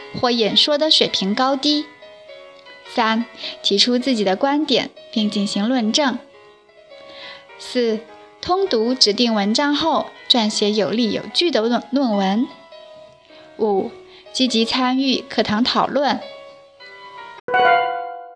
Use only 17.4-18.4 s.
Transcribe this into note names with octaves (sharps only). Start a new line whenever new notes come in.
B4
F#5
B4
F5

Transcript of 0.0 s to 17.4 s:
或演说的水平高低。三、提出自己的观点并进行论证。四、通读指定文章后，撰写有理有据的论论文。五、积极参与课堂讨论。